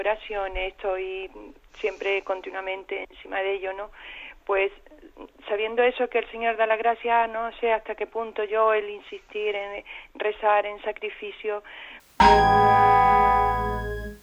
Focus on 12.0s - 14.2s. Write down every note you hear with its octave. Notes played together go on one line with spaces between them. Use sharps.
A1 G#3 B3 G5 A#5 G#6